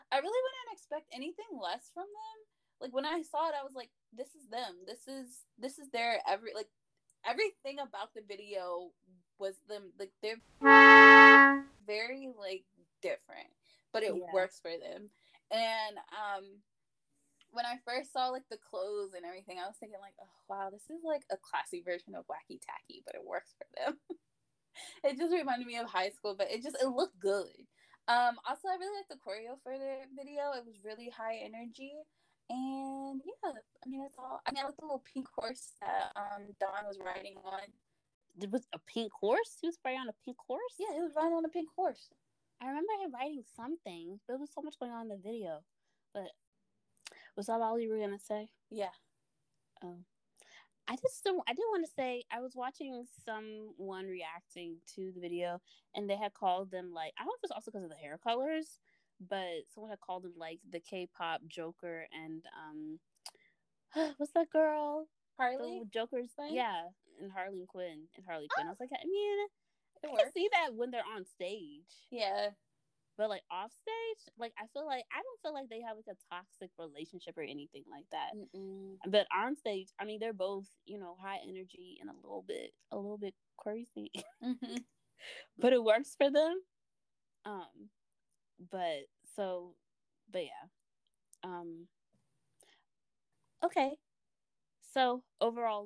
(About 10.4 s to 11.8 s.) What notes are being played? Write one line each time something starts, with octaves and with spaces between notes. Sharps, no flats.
C#4 A4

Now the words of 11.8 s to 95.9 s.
very like different, but it yeah. works for them." And um, when I first saw like the clothes and everything, I was thinking like, "Oh wow, this is like a classy version of Wacky Tacky, but it works for them." it just reminded me of high school, but it just it looked good. Um, also, I really liked the choreo for the video. It was really high energy, and yeah, I mean that's all. I mean, I like the little pink horse that um Dawn was riding on. It was a pink horse. He was riding on a pink horse. Yeah, he was riding on a pink horse. I remember him riding something, there was so much going on in the video. But was that all you were gonna say? Yeah. Oh. I just don't. I did want to say I was watching someone reacting to the video, and they had called them like I don't know if it's also because of the hair colors, but someone had called them like the K-pop Joker and um, what's that girl? Harley the Joker's thing. Yeah, and Harley Quinn and Harley Quinn. I was like, I mean, I can see that when they're on stage. Yeah. But like off stage, like I feel like I don't feel like they have like a toxic relationship or anything like that. Mm-mm. But on stage, I mean, they're both you know high energy and a little bit a little bit crazy, mm-hmm. but it works for them. Um, but so, but yeah, um, okay. So overall,